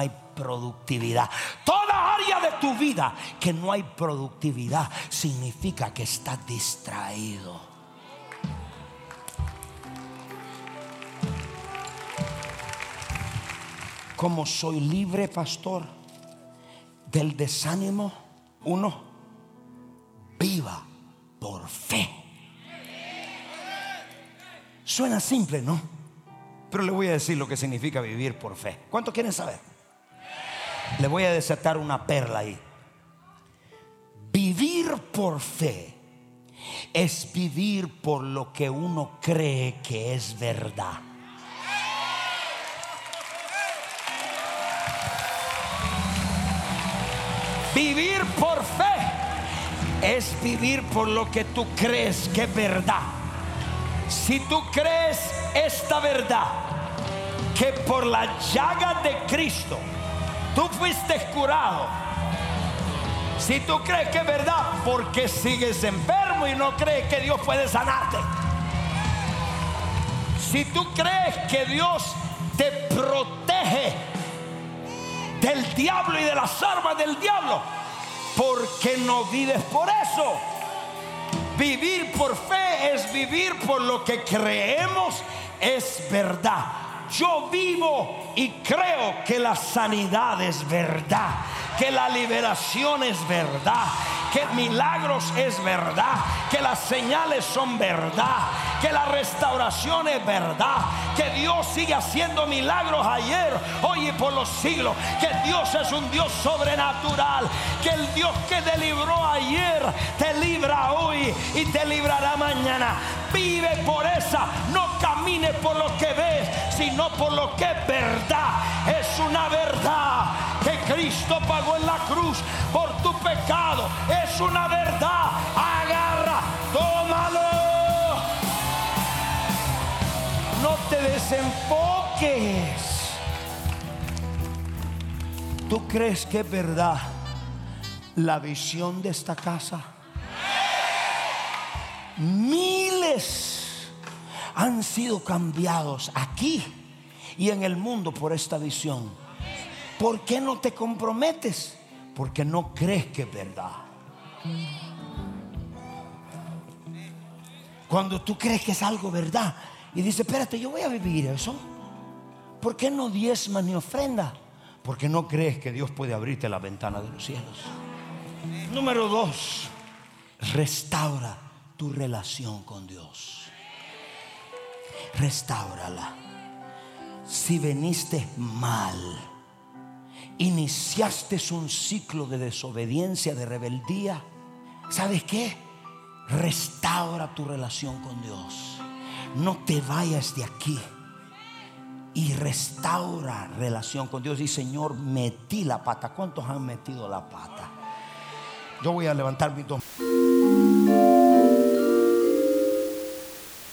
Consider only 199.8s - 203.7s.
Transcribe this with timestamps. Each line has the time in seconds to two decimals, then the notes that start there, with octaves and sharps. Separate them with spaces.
199.99 C4 F4 A#4
200.42 G#3 C#4 F4
200.86 C4 F4 A4 D5 F5
201.30 B3 E4 G4 A#4 D5
201.74 D4 F4 A#4
202.20 D#4 G#4 C5